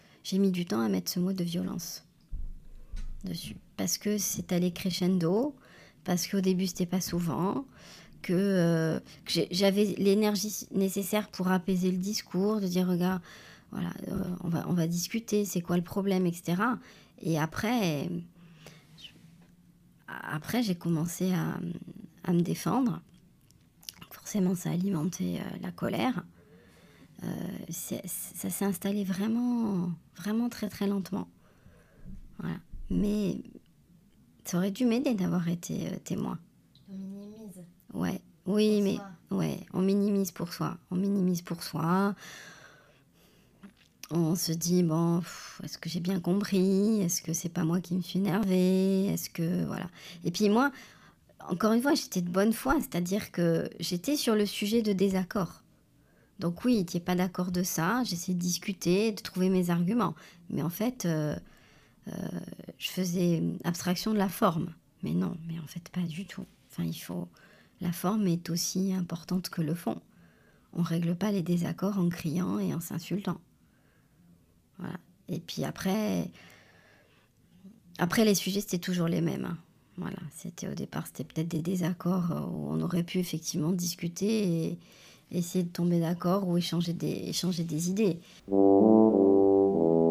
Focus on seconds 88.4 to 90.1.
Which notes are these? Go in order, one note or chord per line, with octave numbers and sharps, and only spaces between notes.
G2
A2
G2
E2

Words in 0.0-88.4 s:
j'ai mis du temps à mettre ce mot de violence dessus, parce que c'est allé crescendo, parce qu'au début c'était pas souvent, que, euh, j'avais l'énergie nécessaire pour apaiser le discours, de dire regarde voilà, euh, on, va, on va discuter, c'est quoi le problème, etc. Et après, après j'ai commencé à, à, me défendre. Forcément, ça a alimenté euh, la colère. Euh, ça s'est installé vraiment, vraiment très très lentement. Voilà. Mais ça aurait dû m'aider d'avoir été témoin. On minimise. Ouais. Oui, mais ouais, on minimise pour soi. On minimise pour soi on se dit bon, est-ce que j'ai bien compris? Est-ce que c'est pas moi qui me suis énervée? Est-ce que voilà Et puis moi, encore une fois, j'étais de bonne foi, c'est-à-dire que j'étais sur le sujet de désaccord. Donc oui, tu n'es pas d'accord de ça. J'essayais de discuter, de trouver mes arguments, mais en fait, euh, euh, je faisais abstraction de la forme. Mais non, mais en fait pas du tout. Enfin, il faut. La forme est aussi importante que le fond. On règle pas les désaccords en criant et en s'insultant. Et puis après, après les sujets, c'était toujours les mêmes. Hein. Voilà, c'était au départ, c'était peut-être des désaccords où on aurait pu effectivement discuter essayer de tomber d'accord ou échanger des, échanger des idées.